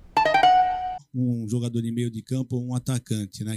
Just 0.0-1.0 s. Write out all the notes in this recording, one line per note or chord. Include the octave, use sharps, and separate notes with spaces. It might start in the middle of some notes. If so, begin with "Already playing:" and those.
A5
D#5
G5
F#5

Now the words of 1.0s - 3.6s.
um jogador de meio de campo ou um atacante, né?